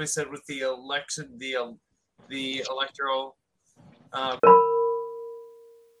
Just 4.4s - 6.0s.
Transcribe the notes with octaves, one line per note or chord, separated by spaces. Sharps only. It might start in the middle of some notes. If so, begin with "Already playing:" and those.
A#4 B5